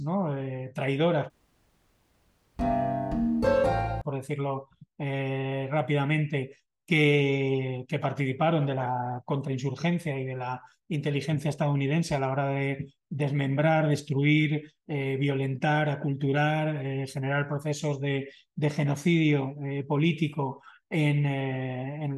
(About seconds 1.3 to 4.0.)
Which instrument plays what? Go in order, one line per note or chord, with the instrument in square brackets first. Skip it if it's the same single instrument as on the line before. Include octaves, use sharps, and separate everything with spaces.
[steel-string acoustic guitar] G2 C3 [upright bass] B3
[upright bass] A#3 D#4
[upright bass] F#2 [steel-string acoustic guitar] A4 C5 C#5
[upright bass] A1 [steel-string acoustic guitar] F4 G5 A#5